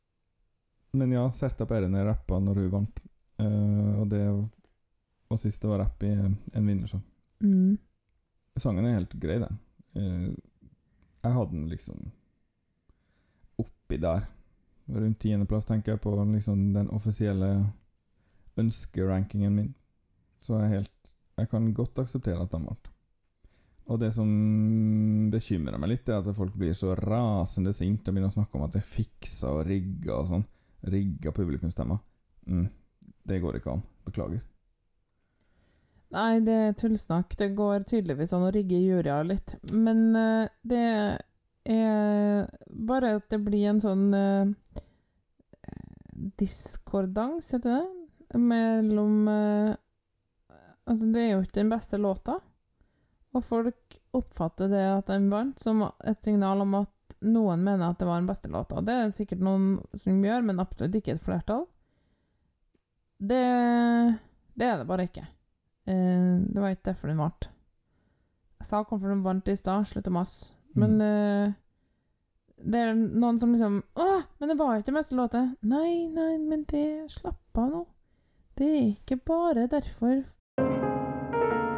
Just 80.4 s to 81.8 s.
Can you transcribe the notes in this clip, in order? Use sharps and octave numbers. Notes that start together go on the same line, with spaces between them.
E1 D2 C#3 C4 C5
G#4
A#4
A4
A#3 A#4